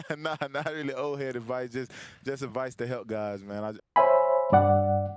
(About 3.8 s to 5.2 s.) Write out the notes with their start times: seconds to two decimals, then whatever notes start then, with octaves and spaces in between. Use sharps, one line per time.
3.96 C5 C#5 E5 G#5 B5
4.52 G2 D5 F#5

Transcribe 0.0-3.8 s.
nah, not really old head advice. Just just advice to help guys, man.